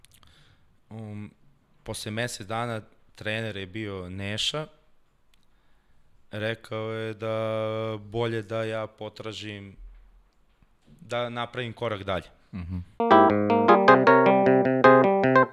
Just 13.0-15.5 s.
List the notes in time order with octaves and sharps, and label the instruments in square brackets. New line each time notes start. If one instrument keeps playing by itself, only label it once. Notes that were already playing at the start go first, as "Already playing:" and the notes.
Already playing: [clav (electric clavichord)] A#3
G#2 E4 G4
G#2
A#3
G3 F4 G#4
C3 G#4 C5
C3 A#4 C#5
G3
C3
C3
C3 G#4 C5
G3
C3
C5